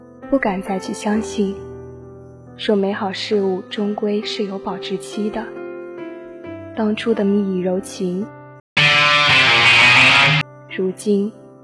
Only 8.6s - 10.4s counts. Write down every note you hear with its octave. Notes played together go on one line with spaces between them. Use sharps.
D3
C3
A#2
B2
A#2
B2
C3
C#3